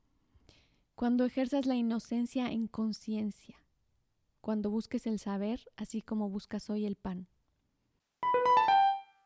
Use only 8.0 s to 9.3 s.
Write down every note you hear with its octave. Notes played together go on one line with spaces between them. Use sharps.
B5
B4
B5
A5
G5